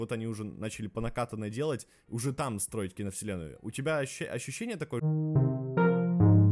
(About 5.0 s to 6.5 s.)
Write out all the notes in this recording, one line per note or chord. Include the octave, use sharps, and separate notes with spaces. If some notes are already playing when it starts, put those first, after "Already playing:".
Already playing: D#3
C3
F3 A#4
G#2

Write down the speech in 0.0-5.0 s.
вот они уже начали по накатанной делать, уже там строить киновселенную. У тебя ощ- ощущение такое,